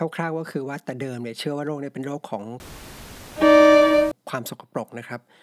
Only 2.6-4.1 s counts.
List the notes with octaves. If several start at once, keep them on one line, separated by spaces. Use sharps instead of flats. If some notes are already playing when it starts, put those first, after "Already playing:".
D#4 D5